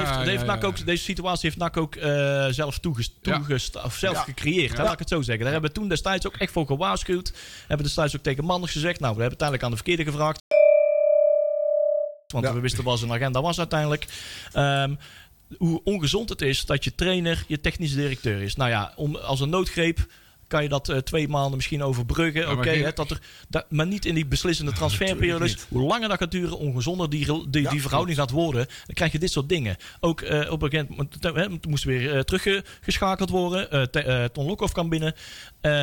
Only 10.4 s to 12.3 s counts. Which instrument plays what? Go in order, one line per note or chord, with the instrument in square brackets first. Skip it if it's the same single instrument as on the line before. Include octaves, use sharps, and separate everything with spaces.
[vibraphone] D5 D#5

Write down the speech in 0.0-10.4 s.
heeft, dit ja, heeft ja, NAC ja. ook, deze situatie heeft NAC ook eh, zelf toegest, of zelf Ja. gecreëerd. Laat ik het zo zeggen. Daar hebben we toen destijds ook echt voor gewaarschuwd. Hebben destijds ook tegen Manders gezegd. Nou, we hebben uiteindelijk aan de verkeerde gevraagd.